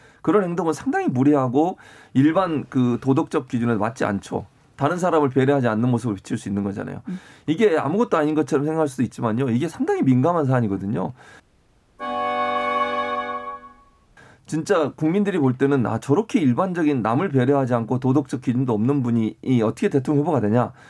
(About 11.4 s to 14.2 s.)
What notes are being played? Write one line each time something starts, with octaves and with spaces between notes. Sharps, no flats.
G2 B3 D5 F#5 G#5 C#6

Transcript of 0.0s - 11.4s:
그런 행동은 상당히 무례하고 일반 그 도덕적 기준에 맞지 않죠. 다른 사람을 배려하지 않는 모습을 비칠 수 있는 거잖아요. 이게 아무것도 아닌 것처럼 생각할 수도 있지만요. 이게 상당히 민감한 사안이거든요.